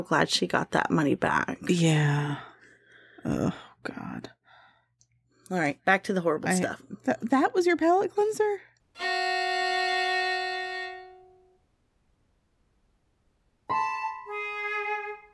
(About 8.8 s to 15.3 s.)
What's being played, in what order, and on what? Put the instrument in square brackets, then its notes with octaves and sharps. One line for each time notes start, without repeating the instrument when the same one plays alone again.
[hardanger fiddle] F#4 F5
[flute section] A5 [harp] B5 C6
[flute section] G#4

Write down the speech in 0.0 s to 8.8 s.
glad she got that money back. Yeah. Oh, God. All right, back to the horrible I- stuff. That, that was your palate cleanser?